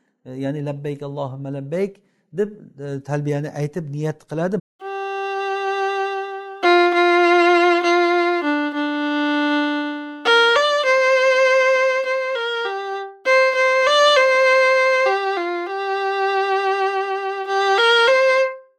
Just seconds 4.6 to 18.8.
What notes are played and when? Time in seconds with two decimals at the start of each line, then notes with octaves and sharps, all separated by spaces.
4.82 G4
6.63 F4
6.94 F4
7.83 F4
8.44 D4
8.74 D4
10.25 A#4
10.55 D5
10.85 C5
12.06 C5
12.35 A#4
12.65 G4
13.26 C5
13.55 C5
13.87 D5
14.16 C5
15.06 G4
15.37 F4
15.66 G4
17.47 G4
17.78 A#4
18.08 C5